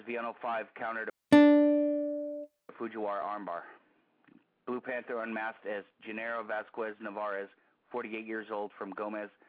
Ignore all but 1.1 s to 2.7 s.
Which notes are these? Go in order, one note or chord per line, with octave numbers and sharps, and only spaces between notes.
D4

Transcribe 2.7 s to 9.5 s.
a Fujiwara armbar. Blue Panther unmasked as Genaro Vasquez Nevarez, 48 years old, from Gomez